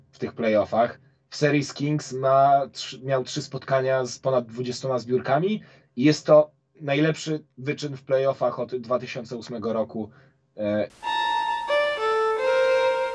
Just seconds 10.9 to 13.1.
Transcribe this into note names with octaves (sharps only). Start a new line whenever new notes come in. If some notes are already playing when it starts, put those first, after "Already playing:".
A5 A#5
D5
A4
A#4 C5